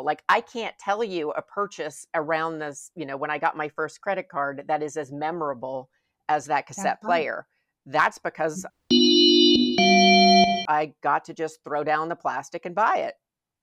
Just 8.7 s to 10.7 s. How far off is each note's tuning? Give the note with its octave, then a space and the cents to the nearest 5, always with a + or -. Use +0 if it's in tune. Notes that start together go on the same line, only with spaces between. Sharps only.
B3 +0 D4 +45 F4 +0
G3 +0 F#4 +0 F5 -5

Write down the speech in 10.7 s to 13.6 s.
I got to just throw down the plastic and buy it.